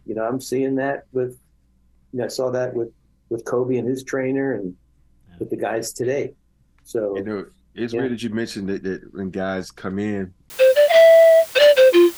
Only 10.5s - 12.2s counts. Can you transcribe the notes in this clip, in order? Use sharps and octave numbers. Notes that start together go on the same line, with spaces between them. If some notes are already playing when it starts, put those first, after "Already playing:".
C5
D5
F5
E5
C5
D5
C5
F4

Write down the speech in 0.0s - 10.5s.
You know, I'm seeing that with you know I saw that with with Kobe and his trainer and with the guys today. So You know, it's Yeah. weird that you mentioned that, that when guys come in,